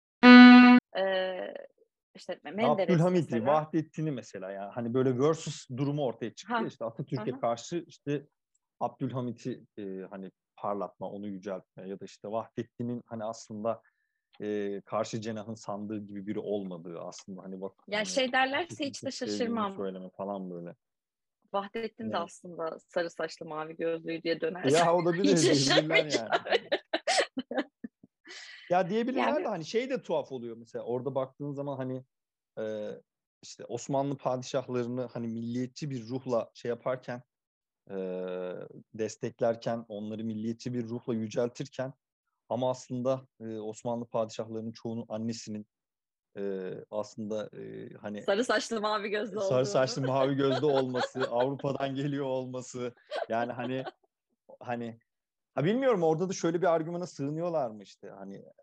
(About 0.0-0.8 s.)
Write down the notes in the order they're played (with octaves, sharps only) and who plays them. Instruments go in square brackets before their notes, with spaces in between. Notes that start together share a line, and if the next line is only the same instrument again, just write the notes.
[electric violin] B3